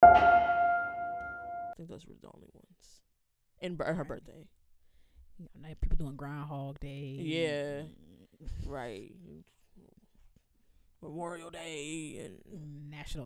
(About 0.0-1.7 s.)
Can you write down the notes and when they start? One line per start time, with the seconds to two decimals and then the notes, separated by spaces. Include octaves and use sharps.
0.03 F5